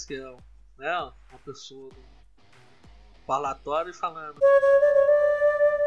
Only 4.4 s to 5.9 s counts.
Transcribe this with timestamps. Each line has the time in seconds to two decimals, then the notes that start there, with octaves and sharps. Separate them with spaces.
4.42 C#5
4.62 C#5
4.81 D5
4.94 C#5
5.08 D5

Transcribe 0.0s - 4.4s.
que é né, uma pessoa no parlatório falando,